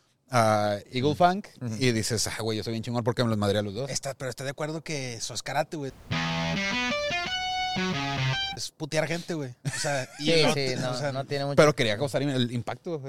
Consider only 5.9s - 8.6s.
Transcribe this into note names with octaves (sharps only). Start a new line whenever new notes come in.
E2
G3
B3
D5
F4
F#5
F#3
C#3
C3
G5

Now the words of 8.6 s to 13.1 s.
Es putear gente, güey. O sea, y Sí, no sí, no, o sea, no tiene mucho. Pero quería causar el impacto.